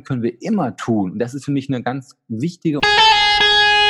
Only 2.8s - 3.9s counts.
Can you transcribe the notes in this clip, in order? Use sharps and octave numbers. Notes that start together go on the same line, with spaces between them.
G#4
A4
G#4
G#4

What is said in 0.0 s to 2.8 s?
können wir immer tun. Und das ist für mich eine ganz wichtige